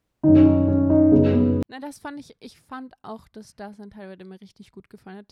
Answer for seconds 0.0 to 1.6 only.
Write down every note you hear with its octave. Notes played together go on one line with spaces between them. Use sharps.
F#2 D#3 D#4
C#4
D#4
C#4
D#4
F#2 C#3 B3
B3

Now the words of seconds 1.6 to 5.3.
Na, das fand ich, ich fand auch, dass das ein Teil mir richtig gut gefallen hat.